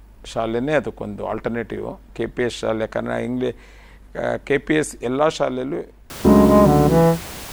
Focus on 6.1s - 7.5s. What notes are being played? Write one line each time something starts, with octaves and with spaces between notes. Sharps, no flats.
C#2 C#3 F#3 G#3 A3 D4
G#3
D3
E3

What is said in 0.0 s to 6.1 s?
ಶಾಲೆನೇ ಅದಕ್ಕೊಂದು ಆಲ್ಟರ್ನೇಟಿವ್ ಕೆ ಪಿ ಎಸ್ ಶಾಲೆ, ಕನ್ನಡ, ಇಂಗ್ಲಿ ಕೆ ಪಿ ಎಸ್ ಎಲ್ಲ ಶಾಲೆಯಲ್ಲೂ